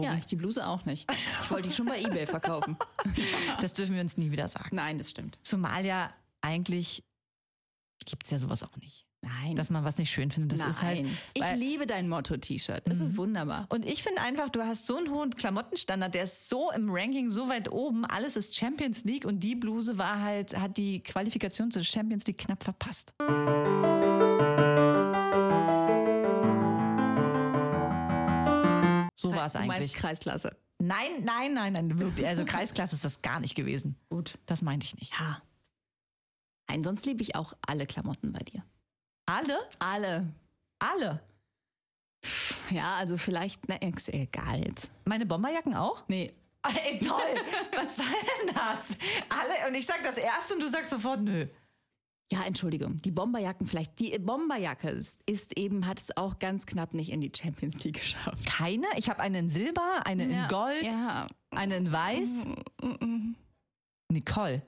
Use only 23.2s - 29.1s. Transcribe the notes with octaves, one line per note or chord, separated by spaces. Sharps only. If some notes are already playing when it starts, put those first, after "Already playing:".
Already playing: D4
D3
D3
G3
E4
G3
A4
D3
D3
D4
G3
G4
G3
E3
E4
A3
A3
G3
A2
E3
A2
C4
D3
C4
D3
E2
E2
E2
E2
D4
F3
F3